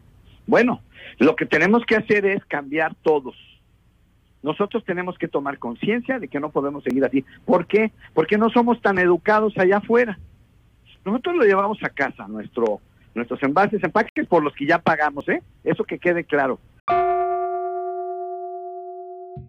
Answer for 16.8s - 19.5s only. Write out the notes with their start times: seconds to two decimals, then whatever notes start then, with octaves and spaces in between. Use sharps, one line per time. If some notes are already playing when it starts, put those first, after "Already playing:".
16.88 F#4 F5 D6